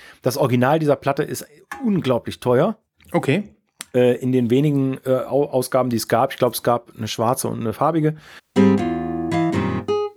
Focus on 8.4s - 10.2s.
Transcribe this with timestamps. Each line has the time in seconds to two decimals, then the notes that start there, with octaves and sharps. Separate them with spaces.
8.56 G#2 G3 C4 G#4
8.77 E2 F4
9.31 E3 D#5 F5
9.52 F#2 A#2 D#3 G3 C4
9.88 G#4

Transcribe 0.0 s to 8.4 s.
das Original dieser Platte ist unglaublich teuer. Okay äh, in den wenigen äh, Ausgaben, die es gab. Ich glaube, es gab eine schwarze und eine farbige.